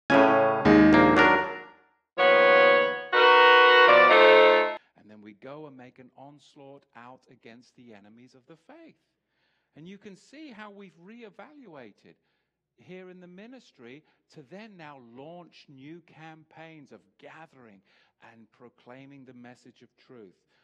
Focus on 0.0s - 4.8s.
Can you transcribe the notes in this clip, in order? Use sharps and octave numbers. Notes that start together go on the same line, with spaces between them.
A2 C#3 C#4 G#5
D#2 G#3
A#1 A#3
F#3 D4 A#4
D#2 F3 B3 C#5
D#4 F#4 A#4 B4
B2 F3 D5
A3 D#4 F4 A4 C5